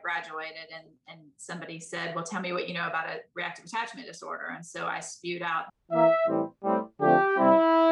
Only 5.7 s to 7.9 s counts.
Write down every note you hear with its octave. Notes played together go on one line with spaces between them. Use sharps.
E3 A#3 E5
A2 E3 G3 C4
A2 G3 C4
D3 F3 A3 C4 G4
C3 G3 C4 E4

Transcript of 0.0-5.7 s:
graduated, and, and somebody said, Well, tell me what you know about a reactive attachment disorder. And so I spewed out